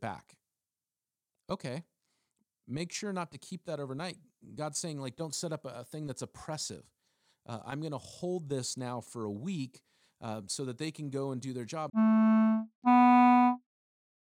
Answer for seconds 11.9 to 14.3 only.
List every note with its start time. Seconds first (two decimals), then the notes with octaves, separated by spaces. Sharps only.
11.96 A3
12.86 B3